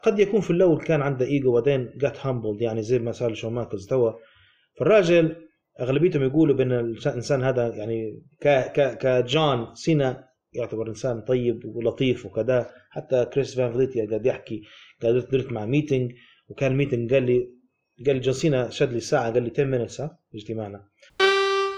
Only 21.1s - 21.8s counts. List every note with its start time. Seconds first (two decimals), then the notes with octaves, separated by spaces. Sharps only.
21.20 G4